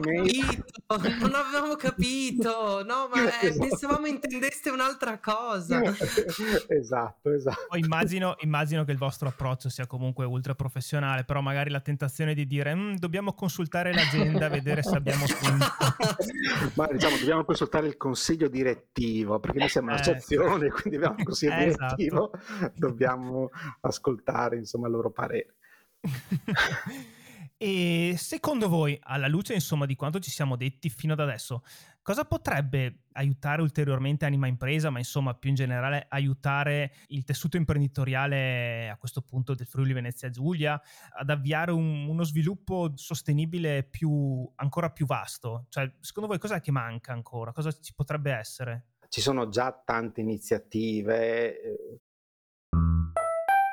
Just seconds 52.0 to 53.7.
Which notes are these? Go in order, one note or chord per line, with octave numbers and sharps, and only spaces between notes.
E2
E5
G5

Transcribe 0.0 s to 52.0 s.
mail? Non avevamo capito, no, ma eh, esatto. pensavamo intendeste un'altra cosa. Esatto, esatto. Poi immagino, immagino, che il vostro approccio sia comunque ultra professionale, però magari la tentazione di dire mm, dobbiamo consultare l'agenda, vedere se abbiamo tempo. Ma diciamo, dobbiamo consultare il consiglio direttivo, perché noi siamo eh, un'associazione, sì. quindi abbiamo un consiglio eh, direttivo, esatto. dobbiamo ascoltare insomma il loro parere. E secondo voi, alla luce insomma di quanto ci siamo detti fino ad adesso, cosa potrebbe aiutare ulteriormente Anima Impresa, ma insomma più in generale aiutare il tessuto imprenditoriale a questo punto del Friuli Venezia Giulia ad avviare un, uno sviluppo sostenibile più, ancora più vasto? Cioè, secondo voi cos'è che manca ancora? Cosa ci potrebbe essere? Ci sono già tante iniziative eh,